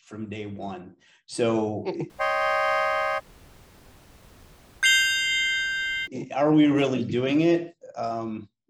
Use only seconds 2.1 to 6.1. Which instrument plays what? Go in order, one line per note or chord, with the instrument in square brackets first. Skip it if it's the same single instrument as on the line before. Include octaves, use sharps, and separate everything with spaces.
[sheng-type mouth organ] C#5 D#5 G5 C6
[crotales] G6 C7 F7 G7